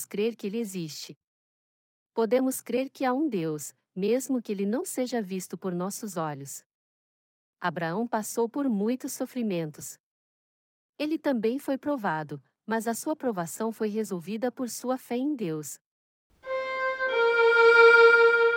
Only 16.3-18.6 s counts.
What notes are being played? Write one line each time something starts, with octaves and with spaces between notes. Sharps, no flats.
C5
A#4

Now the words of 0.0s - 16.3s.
crer que ele existe. Podemos crer que há um Deus, mesmo que ele não seja visto por nossos olhos. Abraão passou por muitos sofrimentos. Ele também foi provado, mas a sua provação foi resolvida por sua fé em Deus,